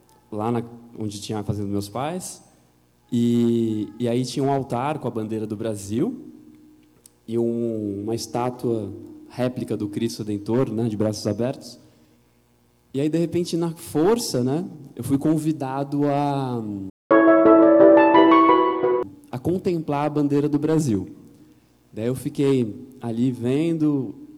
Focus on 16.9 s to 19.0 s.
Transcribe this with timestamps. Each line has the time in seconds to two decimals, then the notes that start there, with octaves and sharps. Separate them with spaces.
17.11 E4 A4 C#5
17.28 E5
17.45 E4 A4 C#5 E5
17.62 D5
17.80 E4 G4 B4 D5
17.97 A5
18.14 E4 G4 B4 B5
18.32 C#6
18.49 F#4 B4 B5
18.83 F#4 B4